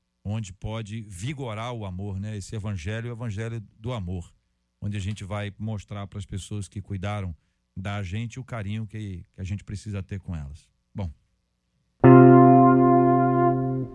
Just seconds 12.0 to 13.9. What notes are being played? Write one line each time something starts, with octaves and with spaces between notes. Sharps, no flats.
C3 F4